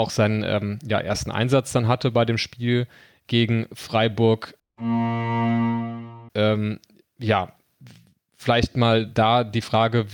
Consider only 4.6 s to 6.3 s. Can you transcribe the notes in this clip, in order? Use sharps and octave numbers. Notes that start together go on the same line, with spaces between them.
A#2 A#3